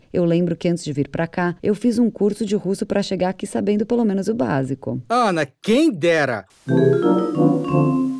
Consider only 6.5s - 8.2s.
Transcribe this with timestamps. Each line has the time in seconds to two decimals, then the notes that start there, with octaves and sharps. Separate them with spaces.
6.68 C3 E3 A3 G4
6.77 G#4
6.93 F4
7.02 F#3 A#3 D4 E4
7.18 D#4
7.35 D#3 F#3 B3 C#4 D4 F4
7.65 C#4
7.68 D2 D3 F3 C4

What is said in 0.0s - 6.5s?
Eu lembro que antes de vir para cá, eu fiz um curso de russo para chegar aqui sabendo pelo menos o básico. Ana, quem dera!